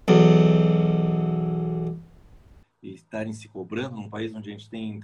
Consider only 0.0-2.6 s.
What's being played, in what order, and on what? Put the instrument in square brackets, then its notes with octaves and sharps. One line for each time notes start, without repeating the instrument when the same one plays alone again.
[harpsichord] B1 E2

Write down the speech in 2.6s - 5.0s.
e estarem se cobrando num país onde a gente tem